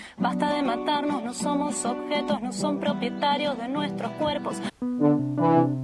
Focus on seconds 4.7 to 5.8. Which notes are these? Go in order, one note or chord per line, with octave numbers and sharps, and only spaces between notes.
B3
D3 D4
C3
E3 D4
C3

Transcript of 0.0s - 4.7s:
Basta de matarnos, no somos objetos, no son propietarios de nuestros cuerpos.